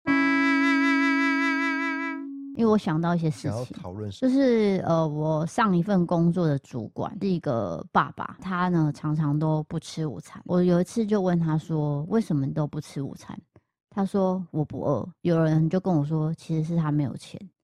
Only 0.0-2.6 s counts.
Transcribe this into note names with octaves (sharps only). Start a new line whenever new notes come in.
C#4 E4